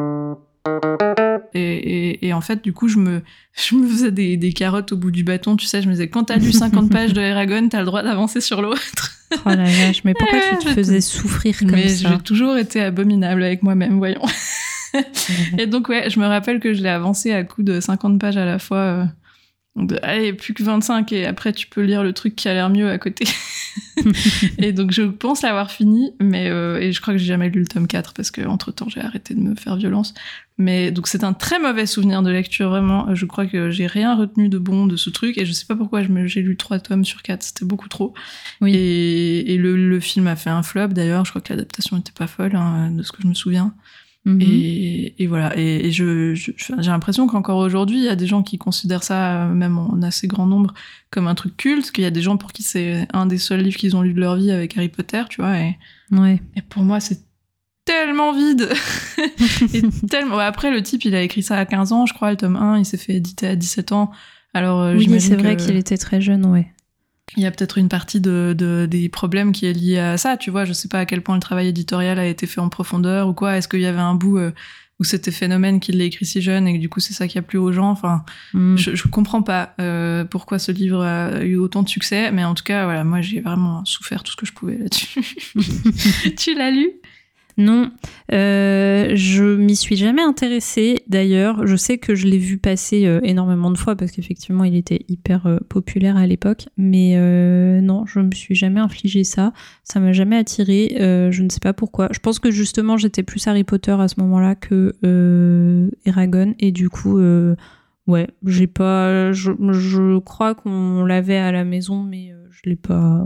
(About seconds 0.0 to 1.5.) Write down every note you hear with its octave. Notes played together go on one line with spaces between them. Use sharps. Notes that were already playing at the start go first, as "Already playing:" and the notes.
Already playing: D3
D#3
D#3
G#3
A3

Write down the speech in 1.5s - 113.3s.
et, et, et, en fait du coup je me je me faisais des, des carottes au bout du bâton tu sais je me disais quand t'as lu 50 pages de Eragon t'as le droit d'avancer sur l'autre. Oh la vache mais pourquoi tu te faisais souffrir comme mais ça j'ai toujours été abominable avec moi-même voyons. Et donc ouais je me rappelle que je l'ai avancé à coup de 50 pages à la fois euh, allez, plus que 25 et après tu peux lire le truc qui a l'air mieux à côté. et donc je pense l'avoir fini, mais euh, et je crois que j'ai jamais lu le tome 4 parce que entre temps j'ai arrêté de me faire violence. Mais donc c'est un très mauvais souvenir de lecture vraiment. Je crois que j'ai rien retenu de bon de ce truc et je sais pas pourquoi j'ai lu trois tomes sur 4, c'était beaucoup trop. Oui. Et, et le, le, film a fait un flop d'ailleurs. Je crois que l'adaptation était pas folle hein, de ce que je me souviens. Mhm. Et, et, voilà. Et, je, j'ai l'impression qu'encore aujourd'hui, il y a des gens qui considèrent ça, même en assez grand nombre, comme un truc culte. Qu'il y a des gens pour qui c'est un des seuls livres qu'ils ont lu de leur vie avec Harry Potter, tu vois. Et, ouais. et pour moi, c'est tellement vide. et tellement. Après, le type, il a écrit ça à 15 ans, je crois, le tome 1. Il s'est fait éditer à 17 ans. Alors, euh, oui, c'est vrai qu'il était très jeune, ouais il y a peut-être une partie de, de, des problèmes qui est liée à ça, tu vois. Je sais pas à quel point le travail éditorial a été fait en profondeur ou quoi. Est-ce qu'il y avait un bout euh, où c'était phénomène qu'il l'a écrit si jeune et que du coup c'est ça qui a plu aux gens? Enfin, mm. je, je comprends pas euh, pourquoi ce livre a eu autant de succès, mais en tout cas, voilà, moi j'ai vraiment souffert tout ce que je pouvais là-dessus. tu l'as lu? Non, euh, je m'y suis jamais intéressée d'ailleurs. Je sais que je l'ai vu passer euh, énormément de fois parce qu'effectivement il était hyper euh, populaire à l'époque, mais non, je me suis jamais infligé ça. Ça m'a jamais attiré. je ne sais pas pourquoi. Je pense que justement j'étais plus Harry Potter à ce moment-là que Eragon et du coup Ouais, j'ai pas. Je, je crois qu'on l'avait à la maison, mais euh, je l'ai pas.